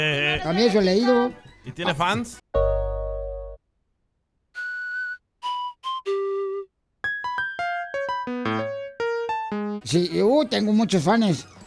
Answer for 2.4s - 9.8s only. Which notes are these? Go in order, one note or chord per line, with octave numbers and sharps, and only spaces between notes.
G1 A#4 C#5 D#5 F#5
F#6
B5
C6
G4
G#6
B5
G6
F5
C#5
B5
B3
A2
C#5
A#4
A5
G#3